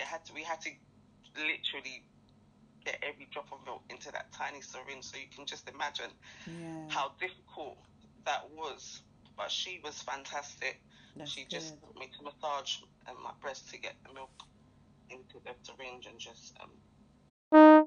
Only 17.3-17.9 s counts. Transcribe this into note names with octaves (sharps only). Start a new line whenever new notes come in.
D#4